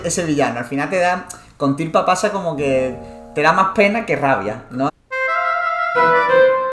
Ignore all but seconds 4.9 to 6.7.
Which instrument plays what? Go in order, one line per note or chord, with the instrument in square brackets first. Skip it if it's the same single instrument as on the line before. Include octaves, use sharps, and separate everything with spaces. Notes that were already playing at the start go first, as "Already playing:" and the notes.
[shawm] C5
E5
F5
E5
F5
E5
F5
E5
F5
[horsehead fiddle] B4 [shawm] E5
[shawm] D5
[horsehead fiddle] C5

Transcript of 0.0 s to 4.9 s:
ese villano. Al final te da... Con Tirpa pasa como que te da más pena que rabia, ¿no?